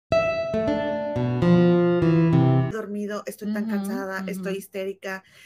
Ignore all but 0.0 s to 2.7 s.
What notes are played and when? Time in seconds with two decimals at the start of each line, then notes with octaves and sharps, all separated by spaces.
0.12 E5
0.54 A3
0.68 D4
1.16 B2
1.42 F3
2.02 E3
2.33 C3